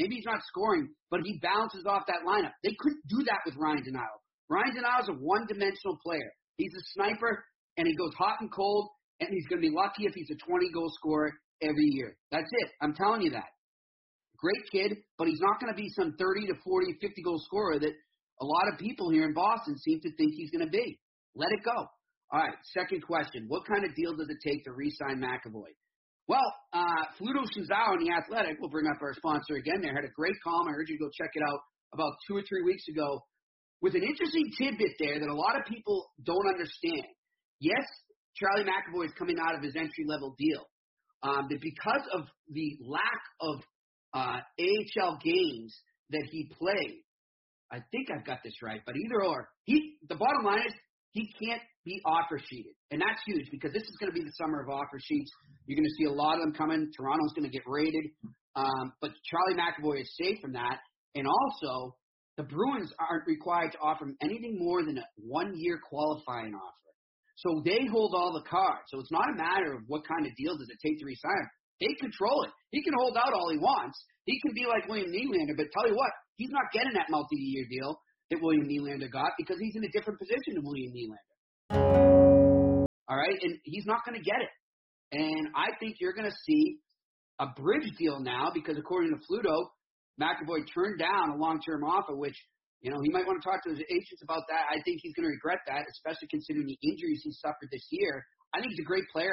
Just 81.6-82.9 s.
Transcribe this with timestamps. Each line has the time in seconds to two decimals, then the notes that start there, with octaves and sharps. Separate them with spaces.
81.70 C#2 F#2 G#3
81.90 F#3 B3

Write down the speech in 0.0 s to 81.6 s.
Maybe he's not scoring, but he bounces off that lineup. They couldn't do that with Ryan Donato. Ryan Donato is a one-dimensional player. He's a sniper, and he goes hot and cold, and he's going to be lucky if he's a 20-goal scorer every year. That's it. I'm telling you that. Great kid, but he's not going to be some 30 to 40, 50 goal scorer that a lot of people here in Boston seem to think he's going to be. Let it go. All right, second question. What kind of deal does it take to re-sign McAvoy? Well, uh, Fluto Shinzawa in The Athletic, we'll bring up our sponsor again there, had a great column. I urge you to go check it out about two or three weeks ago with an interesting tidbit there that a lot of people don't understand. Yes, Charlie McAvoy is coming out of his entry level deal. Um, because of the lack of uh, AHL games that he played, I think I've got this right, but either or, he the bottom line is he can't be offer sheeted. And that's huge because this is going to be the summer of offer sheets. You're going to see a lot of them coming. Toronto's going to get raided. Um, but Charlie McAvoy is safe from that. And also, the Bruins aren't required to offer him anything more than a one year qualifying offer. So they hold all the cards. So it's not a matter of what kind of deal does it take to resign. They control it. He can hold out all he wants. He can be like William Nylander, but tell you what, he's not getting that multi-year deal that William Nylander got because he's in a different position than William Nylander.